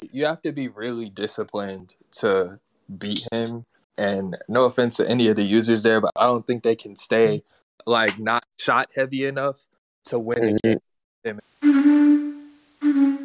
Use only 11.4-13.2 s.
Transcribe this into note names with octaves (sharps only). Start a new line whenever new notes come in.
D4
C#4
D4
D4
C#4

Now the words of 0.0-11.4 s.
you have to be really disciplined to beat him. And no offense to any of the users there, but I don't think they can stay like not shot heavy enough to win a Mhm. game. Him